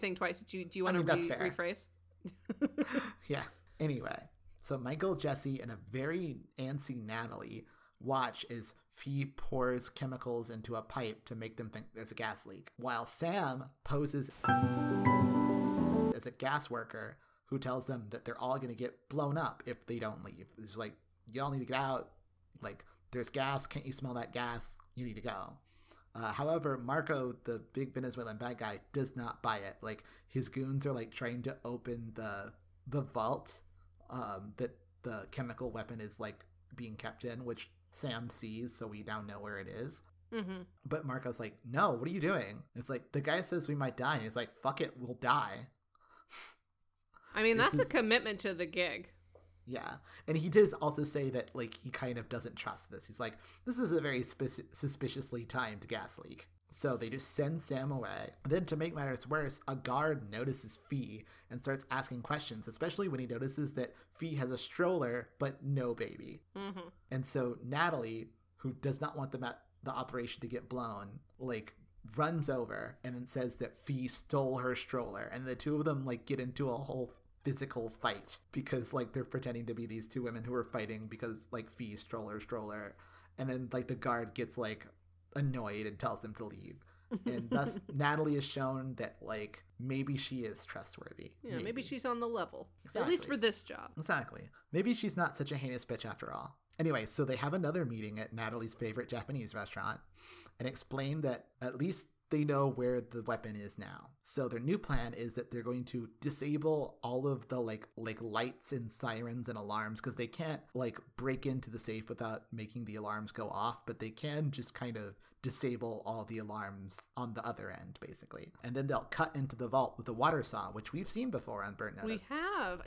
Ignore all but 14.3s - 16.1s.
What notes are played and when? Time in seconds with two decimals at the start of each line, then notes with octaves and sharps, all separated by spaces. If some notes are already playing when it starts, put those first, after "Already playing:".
14.44 E6
14.48 B2 G5 G6
14.62 B2
14.77 D4
14.91 G3
15.05 B2 B5 B6
15.21 B2
15.34 D4
15.49 G3
15.64 D4
15.77 E2
15.92 A3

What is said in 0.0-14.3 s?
thing twice. Do you, do you want mean, to re- rephrase? yeah. Anyway, so Michael, Jesse, and a very antsy Natalie watch as Fee pours chemicals into a pipe to make them think there's a gas leak, while Sam poses